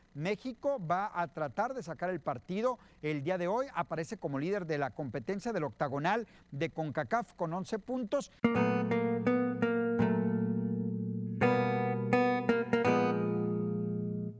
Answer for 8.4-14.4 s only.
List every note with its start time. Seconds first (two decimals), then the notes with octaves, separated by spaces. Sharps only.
8.44 A#3
8.55 A#2 F#3 A3 B3
8.91 A#3
9.27 B3
9.62 A#3
9.99 A#2 F#3 A3
11.41 B2 G3 A#3 B3
12.13 B3
12.49 A#3
12.73 A#3
12.85 A#2 F3 G#3 B3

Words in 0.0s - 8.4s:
México va a tratar de sacar el partido el día de hoy. Aparece como líder de la competencia del octagonal de CONCACAF con 11 puntos.